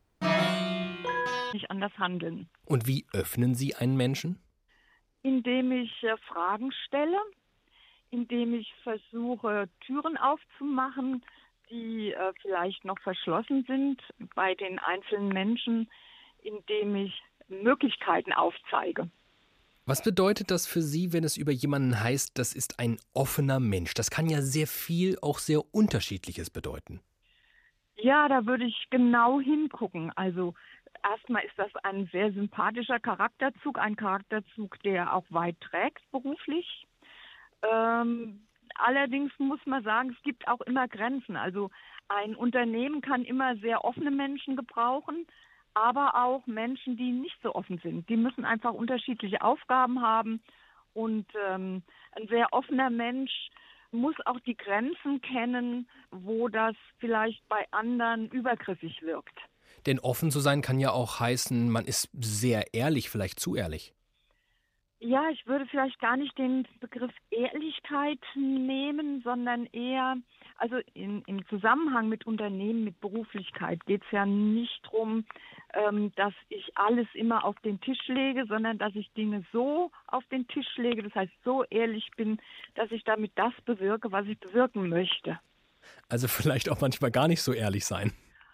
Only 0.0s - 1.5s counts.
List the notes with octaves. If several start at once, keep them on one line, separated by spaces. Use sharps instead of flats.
D#3 E3 F#3 D#4 E5 D6
F3 F4 F#4
B4 B5 G#6
B3